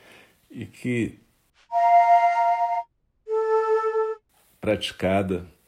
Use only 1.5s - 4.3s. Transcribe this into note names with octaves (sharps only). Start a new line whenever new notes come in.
F5 A#5
A4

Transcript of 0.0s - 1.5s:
E que,